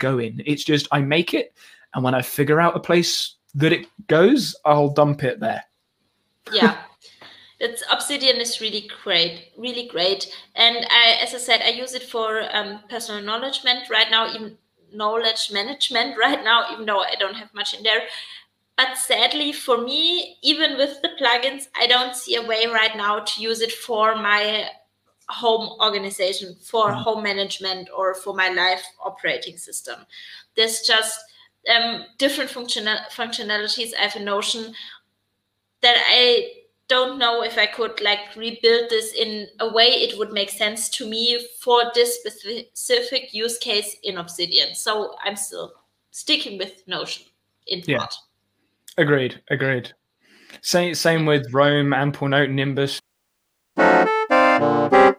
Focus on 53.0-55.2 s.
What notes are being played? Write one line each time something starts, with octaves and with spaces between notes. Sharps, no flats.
F3 F#3 A3 C#4 D#4 F#4
A4
C4 D#4 C5 D5 F5
A#2 D3
G3 C4 C#4 G4 G#4